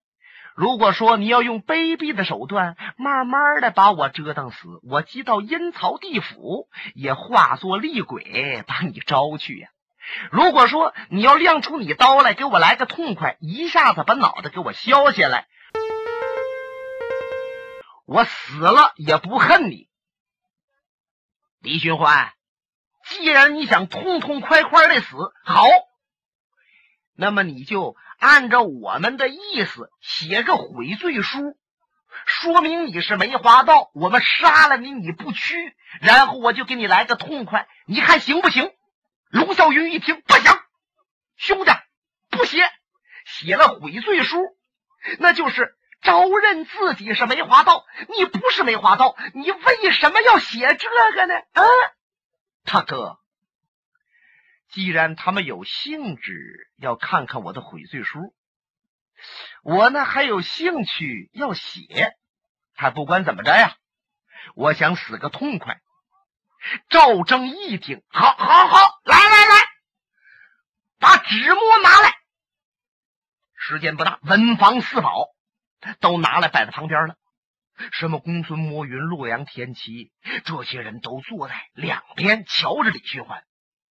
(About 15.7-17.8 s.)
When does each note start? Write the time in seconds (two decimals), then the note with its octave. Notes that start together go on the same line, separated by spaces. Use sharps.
15.75 A4
15.90 A4
16.06 A#4
16.22 C5
16.37 C5
17.01 A#4
17.10 C5
17.21 C5
17.32 C5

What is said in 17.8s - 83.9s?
我死了也不恨你，李寻欢。既然你想痛痛快快的死，好，那么你就按照我们的意思写个悔罪书，说明你是梅花道，我们杀了你你不屈，然后我就给你来个痛快，你看行不行？龙啸云一听，不行，兄弟，不写，写了悔罪书，那就是。招认自己是梅花道，你不是梅花道，你为什么要写这个呢？啊，大哥，既然他们有兴致要看看我的悔罪书，我呢还有兴趣要写。还不管怎么着呀，我想死个痛快。赵正一听，好，好，好，来来来，把纸墨拿来。时间不大，文房四宝。都拿来摆在旁边了，什么公孙摸云、洛阳天齐，这些人都坐在两边瞧着李寻欢。